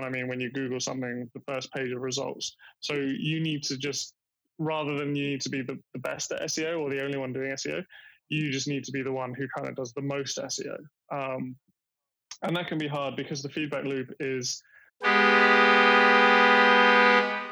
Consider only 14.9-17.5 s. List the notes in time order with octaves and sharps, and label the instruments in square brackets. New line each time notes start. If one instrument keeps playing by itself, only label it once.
[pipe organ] G#3 B3 G4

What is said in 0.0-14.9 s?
I mean when you Google something, the first page of results. So you need to just rather than you need to be the, the best at SEO or the only one doing SEO, you just need to be the one who kind of does the most SEO. Um, and that can be hard because the feedback loop is,